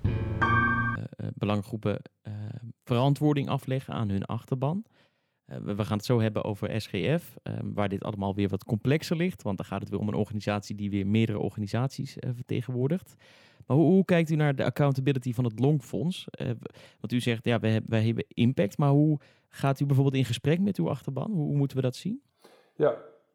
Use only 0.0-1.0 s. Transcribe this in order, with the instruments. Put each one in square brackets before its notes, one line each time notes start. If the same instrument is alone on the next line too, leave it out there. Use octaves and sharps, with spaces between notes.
[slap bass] F2 A2
[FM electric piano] A#2 [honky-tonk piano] C#6 D6 G6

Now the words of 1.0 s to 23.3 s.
belangengroepen verantwoording afleggen aan hun achterban. Eh, we gaan het zo hebben over SGF, ehm, waar dit allemaal weer wat complexer ligt. Want dan gaat het weer om een organisatie die weer meerdere organisaties vertegenwoordigt. Maar hoe, kijkt u naar de accountability van het Longfonds? Uh, want u zegt, ja, wij, wij hebben impact. Maar hoe gaat u bijvoorbeeld in gesprek met uw achterban? Hoe, moeten we dat zien? Ja,